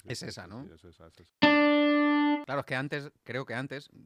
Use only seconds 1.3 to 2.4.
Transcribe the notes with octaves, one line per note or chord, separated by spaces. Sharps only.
D4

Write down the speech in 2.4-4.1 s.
Claro, es que antes, creo que antes,